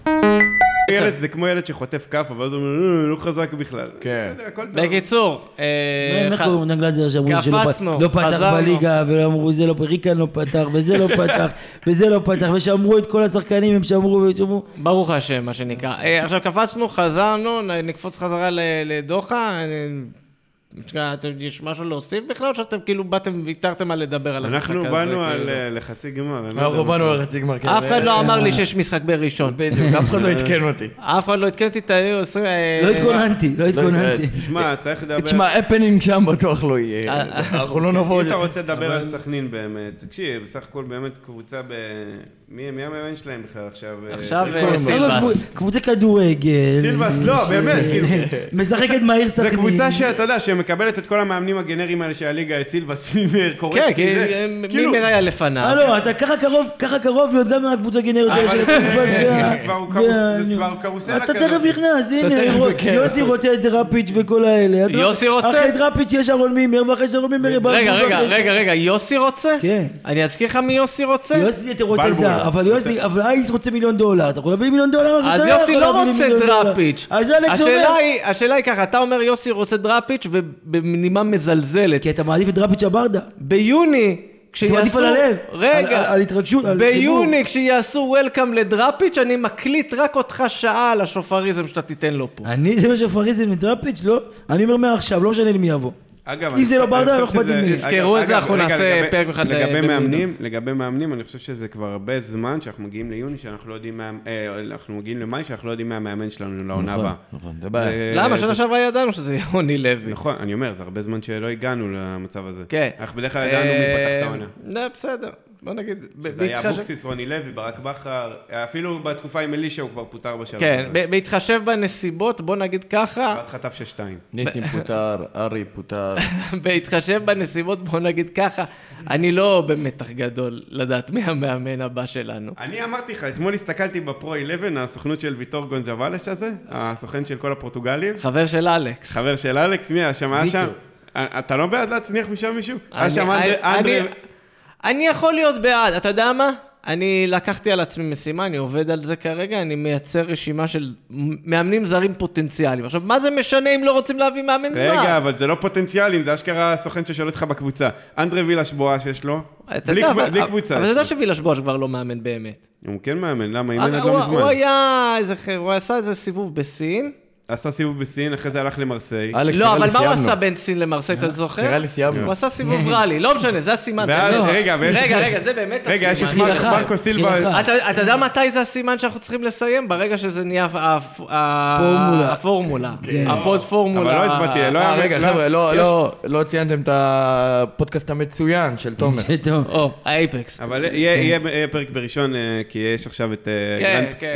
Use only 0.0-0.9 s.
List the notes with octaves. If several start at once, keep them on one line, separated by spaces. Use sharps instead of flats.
D#4
G#3
B6
F#5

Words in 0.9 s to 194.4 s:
ילד- זה כמו ילד שחוטף כאפה, ואז הוא אומר, "אה, לא חזק בכלל. כן. בסדר, הכל טוב. בקיצור, אה, איך ח- קוראים לדן גלזר שאמרו שלא פ- קפצנו, לא פתח. בליגה, ואמרו זה לא, ריקן לא פתח, וזה לא פתח, וזה לא פתח, ושמרו את כל השחקנים, הם שמרו ושמרו. ברוך השם, מה שנקרא. אה, עכשיו קפצנו, חזרנו, נקפוץ חזרה לדוחה. אה, יש משהו להוסיף בכלל, או שאתם כאילו באתם, ויתרתם על לדבר על המשחק הזה? אנחנו באנו על כאילו? אה, לחצי גמר. לא אנחנו באנו קורה. לחצי גמר. כן. אף אחד לא אמר לי שיש משחק בראשון. בדיוק, אף אחד לא עדכן אותי. אף אחד לא עדכן אותי, תהיו עשרים... אה, לא התכוננתי, לא התכוננתי. תשמע, צריך לדבר... תשמע, הפנינג שם בטוח לא יהיה. אה, אנחנו לא נבוא... אם אתה רוצה לדבר על סכנין באמת, תקשיב, בסך הכל באמת קבוצה ב... מי מי המאמן שלהם בכלל עכשיו? אה, עכשיו, סילבס. אה, קבוצה כדורגל. סילבס, לא, באמת, כאילו. משחקת מהיר זו סכנין. קבוצה שאתה יודע, שמקבלת את כל המאמנים הגנריים האלה שהליגה את סילבס, מימר, קורקטי, כן, כי אה, כאילו, מראה לפניו? הלו, אתה ככה קרוב, ככה קרוב להיות גם מהקבוצה הגנרית של זה- כבר קרוסלה אתה כזאת. תכף נכנס, הנה, תכף, כן. יוסי רוצה את דראפיץ' וכל האלה. אתה- יוסי רוצה? אחרי דראפיץ' יש אהרון מימר, ואחרי שאהרון מימר רגע, רגע, רגע, רגע, יוסי רוצה? כן. אני אזכיר לך מי יוסי רוצה? יוסי אתה רוצה. זר, אבל יוסי, אבל אייס רוצה מיליון דולר, אתה יכול להביא מיליון דולר? אז אתה יוסי לא רוצה. דראפיץ'. אז אלכס השאלה אומר, היא, השאלה היא ככה, אתה אומר יוסי רוצה דראפיץ' ובנימה מזלזלת. כי אתה מעדיף את דראפיץ' הברדה. ביוני, אתה מעדיף כשיעשו... על הלב. רגע. על- על- על התרגשות, על חיבור. ביוני, כשיעשו וולקאם לדראפיץ', אני מקליט רק אותך שעה על השופריזם שאתה תיתן לו פה. אני זה מה שפריזם מדראפיץ', לא? אני אומר מעכשיו, לא משנה לי מי יבוא. אגב, אם אני זה לא ברדה, שזה- מי. תזכרו את זה, אנחנו נעשה לגבי- פרק אחד לגבי במילואים. מאמנים, לגבי מאמנים, אני חושב שזה כבר הרבה זמן שאנחנו מגיעים ליוני, שאנחנו לא יודעים מה... אה, אנחנו מגיעים למאי, שאנחנו לא יודעים מה המאמן שלנו לעונה נכון, הבאה. נכון, זה בעיה. למה? שנה שעברה ידענו שזה יוני לוי. נכון, אני אומר, זה הרבה זמן שלא הגענו למצב הזה. כן. אנחנו בדרך כלל ידענו מי פתח את העונה. לא, בסדר. בוא נגיד... זה היה בהתחשב- אבוקסיס, רוני לוי, ברק בכר, אפילו בתקופה עם אלישע הוא כבר פוטר בשלב כן, הזה. ב- בהתחשב בנסיבות, בוא נגיד ככה, ואז חטף שש-שתיים. ניסים פוטר, ארי פוטר. בהתחשב בנסיבות, בוא נגיד ככה, אני לא במתח גדול לדעת מי המאמן הבא שלנו. אני אמרתי לך, אתמול הסתכלתי בפרו 11, הסוכנות של ויטור גונג'וואלש הזה, הסוכן של כל הפורטוגלים, חבר של אלכס. חבר של אלכס, מי היה שם? היה. אתה לא בעד להצניח משם מישהו? היה שם. אנדרה- אני- יכול להיות בעד, אתה יודע מה? אני לקחתי על עצמי משימה, אני עובד על זה כרגע, אני מייצר רשימה של מאמנים זרים פוטנציאליים. עכשיו, מה זה משנה אם לא רוצים להביא מאמן זר? רגע, אבל זה לא פוטנציאלים, זה אשכרה הסוכן ששואל אותך בקבוצה. אנדרה וילש בועה שיש לו, בלי יודע, אבל- בלי קבוצה. אבל יש אתה יודע. שווילש בוש כבר לא מאמן באמת. הוא כן מאמן, למה? אימן עד הוא- לא הוא מזמן. היה איזה, הוא עשה איזה סיבוב בסין. עשה סיבוב בסין, אחרי זה הלך למרסיי. לא, אבל מה הוא. עשה בין סין למרסיי, אתה זוכר? נראה לי סיימנו. הוא עשה סיבוב רלי, לא משנה, זה הסימן. באמת. רגע, רגע, רגע, זה באמת רגע, יש את הסימן. מרקו סילבה. אתה אתה יודע מתי זה הסימן שאנחנו צריכים לסיים? ברגע שזה נהיה. הפורמולה. כן. הפוד פורמולה. אבל לא התבטא, לא אה, היה- רגע, לא- חבר'ה, לא- לא- לא ציינתם את הפודקאסט המצוין של תומר. או, האייפקס. אבל יהיה יהיה פרק בראשון, אה, כי יש עכשיו את אה, כן, כן.